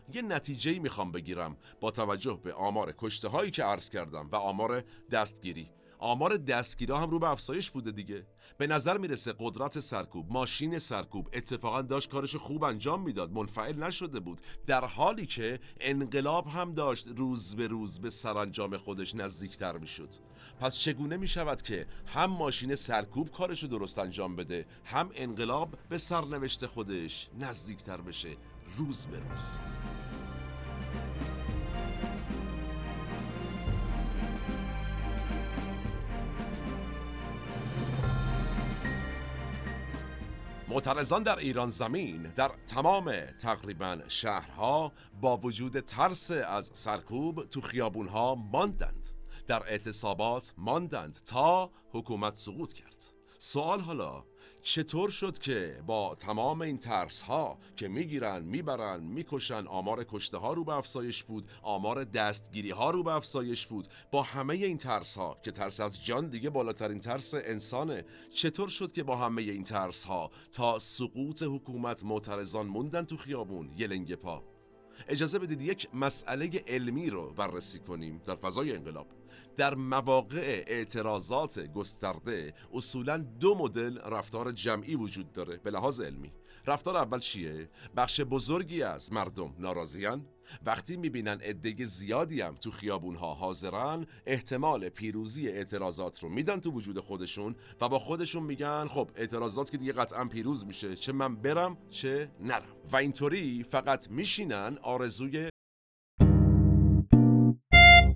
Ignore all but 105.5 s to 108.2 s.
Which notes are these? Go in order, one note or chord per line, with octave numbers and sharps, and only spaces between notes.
C#2 G2 D#3
B2 A#3 D4
C2 F#2 F5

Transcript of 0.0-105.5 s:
یه نتیجه می‌خوام بگیرم با توجه به آمار کشته هایی که عرض کردم و آمار دستگیری. آمار دستگیرا هم رو به افزایش بوده دیگه. به نظر می‌رسه قدرت سرکوب ماشین سرکوب اتفاقا داشت کارش خوب انجام می‌داد. منفعل نشده بود. در حالی که انقلاب هم داشت روز به روز به سرانجام خودش نزدیکتر می‌شد. پس چگونه می‌شود که هم ماشین سرکوب کارش رو درست انجام بده هم انقلاب به سرنوشت خودش نزدیکتر بشه روز به روز؟ معترضان در ایران زمین در تمام تقریبا شهرها با وجود ترس از سرکوب تو خیابونها ماندند. در اعتصابات ماندند تا حکومت سقوط کرد. سوال حالا چطور شد که با تمام این ترس ها که می‌گیرن می‌برن می‌کشن آمار کشته ها رو به افزایش بود آمار دستگیری ها رو به افزایش بود با همه این ترس ها که ترس از جان دیگه بالاترین ترس انسانه چطور شد که با همه این ترس ها تا سقوط حکومت معترضان موندن تو خیابون یه لنگ پا؟ اجازه بدید یک مسئله علمی رو بررسی کنیم در فضای انقلاب. در مواقع اعتراضات گسترده اصولا دو مدل رفتار جمعی وجود داره به لحاظ علمی. رفتار اول چیه؟ بخش بزرگی از مردم ناراضیان؟ وقتی می‌بینن عده زیادی هم تو خیابونها حاضرن احتمال پیروزی اعتراضات رو میدن تو وجود خودشون و با خودشون میگن خب اعتراضات که دیگه قطعا پیروز میشه چه من برم چه نرم. و اینطوری فقط میشینن آرزوی